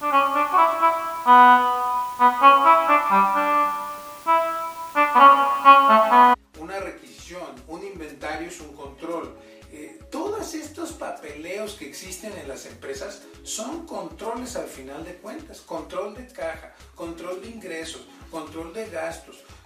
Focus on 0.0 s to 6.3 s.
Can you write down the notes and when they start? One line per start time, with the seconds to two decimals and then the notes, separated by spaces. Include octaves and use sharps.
0.02 D4
0.12 C#4
0.35 D4
0.53 F#4
0.57 E4
0.82 E4
1.27 B3
2.20 B3
2.42 C#4
2.65 E4
2.88 D4
3.11 G3
3.35 D4
4.27 E4
4.96 D4
5.15 B3
5.19 C#4
5.65 C#4
5.89 A3
6.11 B3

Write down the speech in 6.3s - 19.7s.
Una requisición, un inventario es un control. Eh, todos estos papeleos que existen en las empresas son controles al final de cuentas. Control de caja, control de ingresos, control de gastos,